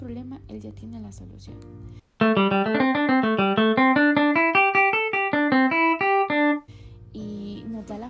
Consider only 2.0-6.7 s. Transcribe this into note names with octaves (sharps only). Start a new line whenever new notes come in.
A3
G3
G3
A3
D4
C4
D4
C4
A3
G3
A3
C4
D4
D4
E4
G4
G4
A4
G4
D4
C4
E4
G4
D4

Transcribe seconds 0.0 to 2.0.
problema, Él ya tiene la solución.